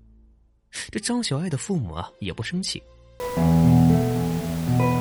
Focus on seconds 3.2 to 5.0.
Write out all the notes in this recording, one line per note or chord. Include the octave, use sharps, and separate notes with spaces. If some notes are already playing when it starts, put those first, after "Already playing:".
Already playing: B4
E2
B2
A3
E2
E2
B2
B4